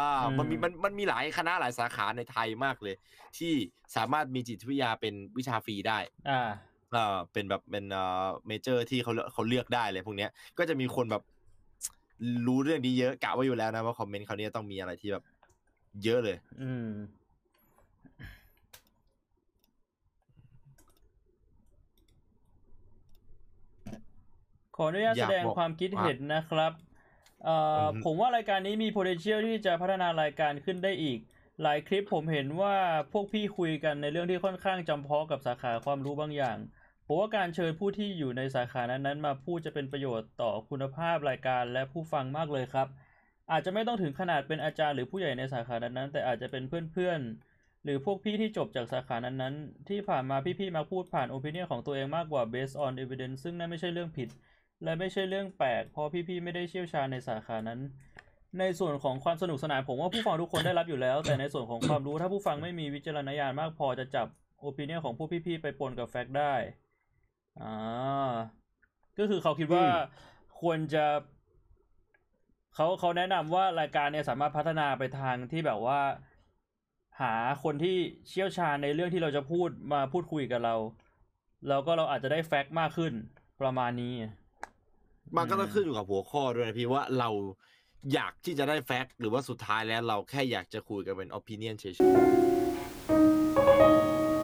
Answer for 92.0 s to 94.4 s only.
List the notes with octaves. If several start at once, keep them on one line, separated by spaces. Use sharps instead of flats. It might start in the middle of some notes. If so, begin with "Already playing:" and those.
Already playing: C#4 F#4
F4
D#4
C#5
C#5
D#5